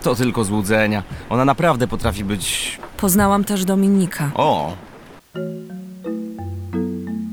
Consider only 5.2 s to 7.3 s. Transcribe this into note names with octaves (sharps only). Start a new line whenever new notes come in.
E3 A3 F#4 C#5
F#3
A3 E4 B4
F#2
F#3 B3 E4 A4
A3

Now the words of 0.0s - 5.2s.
To tylko złudzenia. Ona naprawdę potrafi być... Poznałam też Dominika. O,